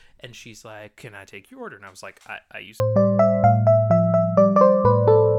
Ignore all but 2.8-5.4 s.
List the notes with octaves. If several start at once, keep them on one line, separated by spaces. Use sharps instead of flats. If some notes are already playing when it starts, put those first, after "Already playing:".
Already playing: A2 C5
G3 D5
E5
A2 F5
E5
F3 E5
E5
G3 D5
D5
C5
A2 B4
A4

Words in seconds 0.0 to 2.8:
And she's like, "Can I take your order?" And I was like, "I, I used